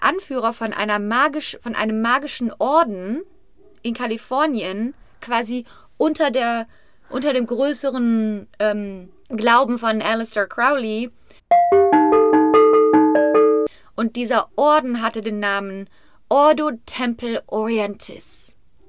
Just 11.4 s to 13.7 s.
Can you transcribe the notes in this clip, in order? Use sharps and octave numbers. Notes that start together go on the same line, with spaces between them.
F5
G4
D#4
A4
D#4
A4
A4
D#4
D5
A4